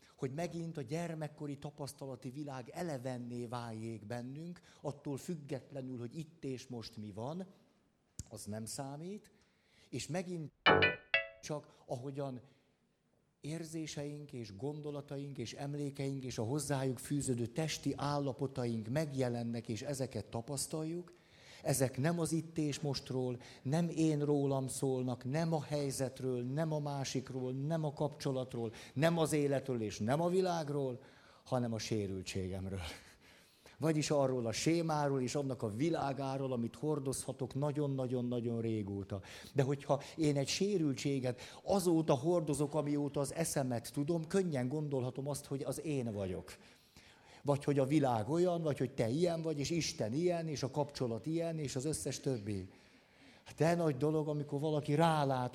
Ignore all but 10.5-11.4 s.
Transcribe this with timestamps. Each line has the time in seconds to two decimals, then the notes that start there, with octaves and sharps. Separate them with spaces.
10.66 G1 F#2 D3 F#3 D5 F#5
10.82 B4 D5
11.14 C#5 E5